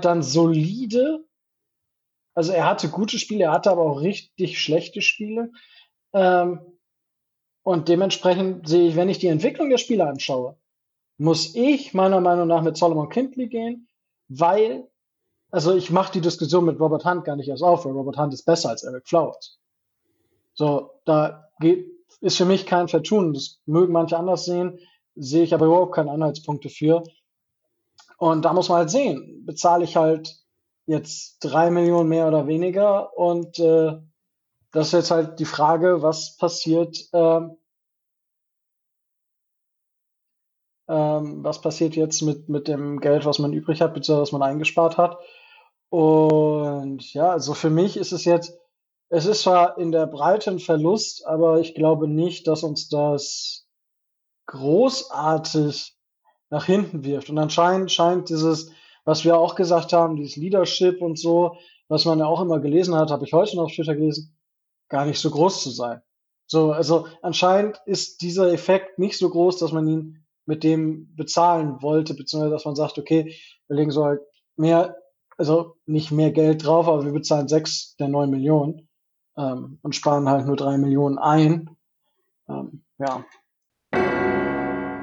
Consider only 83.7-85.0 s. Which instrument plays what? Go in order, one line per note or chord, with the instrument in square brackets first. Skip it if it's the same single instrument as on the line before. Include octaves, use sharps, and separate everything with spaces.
[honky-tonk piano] G1 F#4 [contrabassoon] C#2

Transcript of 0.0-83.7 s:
dann solide, also er hatte gute Spiele, er hatte aber auch richtig schlechte Spiele. Ähm, und dementsprechend sehe ich, wenn ich die Entwicklung der Spieler anschaue, muss ich meiner Meinung nach mit Solomon Kindley gehen, weil, also ich mache die Diskussion mit Robert Hunt gar nicht erst auf, weil Robert Hunt ist besser als Eric Flowers. So, da geht, ist für mich kein Vertun. Das mögen manche anders sehen, sehe ich aber überhaupt keine Anhaltspunkte für. Und da muss man halt sehen, bezahle ich halt jetzt drei Millionen mehr oder weniger und äh, das ist jetzt halt die Frage, was passiert, ähm, ähm, was passiert jetzt mit, mit dem Geld, was man übrig hat, beziehungsweise was man eingespart hat. Und ja, also für mich ist es jetzt, es ist zwar in der Breite ein Verlust, aber ich glaube nicht, dass uns das großartig nach hinten wirft. Und anscheinend scheint dieses, was wir auch gesagt haben, dieses Leadership und so, was man ja auch immer gelesen hat, habe ich heute noch auf Twitter gelesen, gar nicht so groß zu sein. So, also anscheinend ist dieser Effekt nicht so groß, dass man ihn mit dem bezahlen wollte, beziehungsweise dass man sagt, okay, wir legen so halt mehr, also nicht mehr Geld drauf, aber wir bezahlen sechs der neun Millionen ähm, und sparen halt nur drei Millionen ein. Ähm, ja.